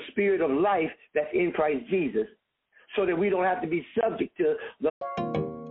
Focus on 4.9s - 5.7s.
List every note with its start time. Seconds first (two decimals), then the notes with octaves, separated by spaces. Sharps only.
5.01 C#5 F5
5.18 D#3 A#3 C4 F4
5.35 D#2